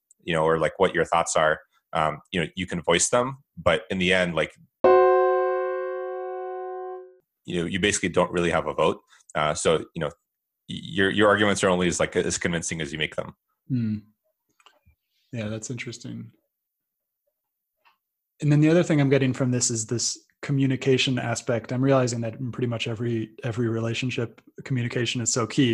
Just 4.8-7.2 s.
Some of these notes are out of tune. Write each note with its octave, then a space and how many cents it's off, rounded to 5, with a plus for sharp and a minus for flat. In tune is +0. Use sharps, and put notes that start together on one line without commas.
F#4 +0 C5 +0